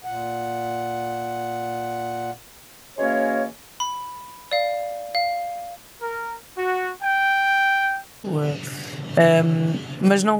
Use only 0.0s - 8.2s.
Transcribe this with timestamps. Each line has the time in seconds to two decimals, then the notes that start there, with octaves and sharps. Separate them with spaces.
0.04 A#2 F#5
2.98 E3 G#3 A#3 C#4 F#4 C#5
3.80 B5
4.52 D5 F5
5.15 F5
6.01 A#4
6.57 F#4
7.02 G5